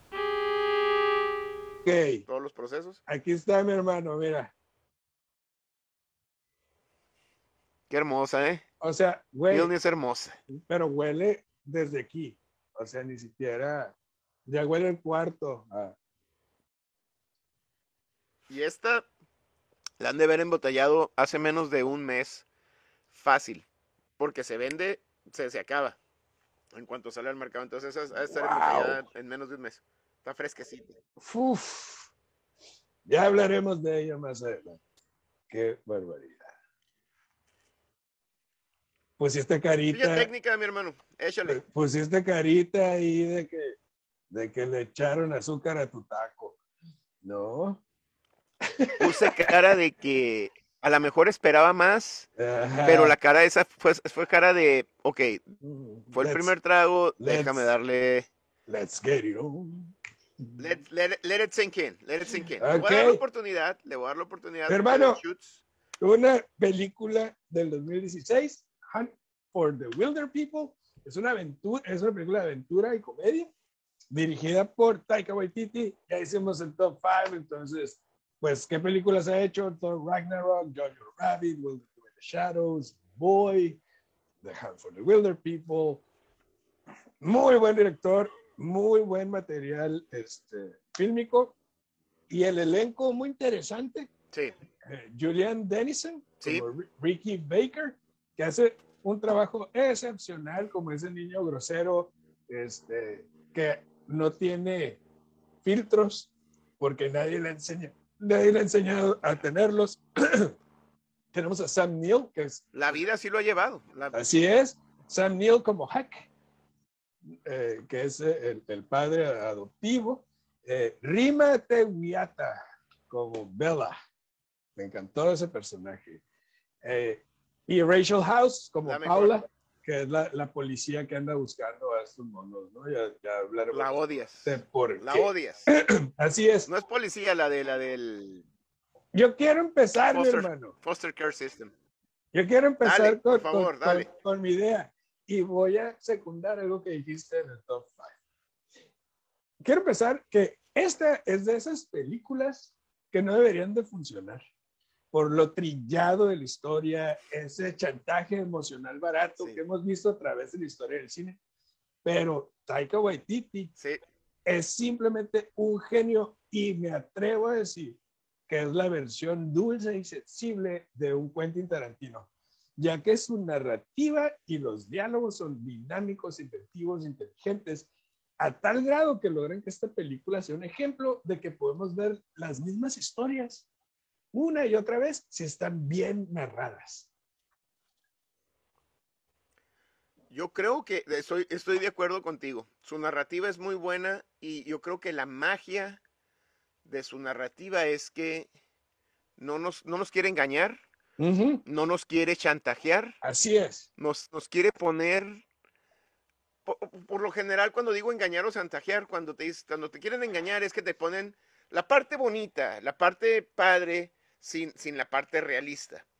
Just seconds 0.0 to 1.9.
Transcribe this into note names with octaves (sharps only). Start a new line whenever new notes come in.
G4 G#4